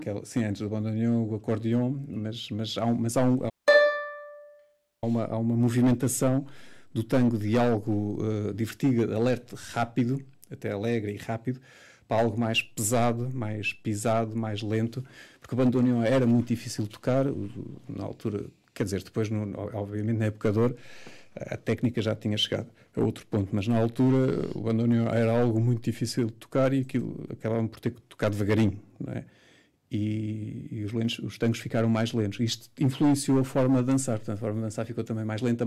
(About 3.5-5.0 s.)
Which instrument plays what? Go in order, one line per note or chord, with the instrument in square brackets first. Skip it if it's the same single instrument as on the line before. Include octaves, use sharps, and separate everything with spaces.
[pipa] D5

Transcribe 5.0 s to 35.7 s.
uma, há uma movimentação do tango de algo uh, divertido, alerta, rápido, até alegre e rápido, para algo mais pesado, mais pisado, mais lento, porque o bandoneon era muito difícil de tocar, na altura quer dizer, depois, no, obviamente, na época de ouro, a técnica já tinha chegado a outro ponto, mas na altura o bandoneon era algo muito difícil de tocar e aquilo acabavam por ter que tocar devagarinho, não é? E, e os, lentos, os tangos ficaram mais lentos. Isto influenciou a forma de dançar, portanto, a forma de dançar ficou também mais lenta,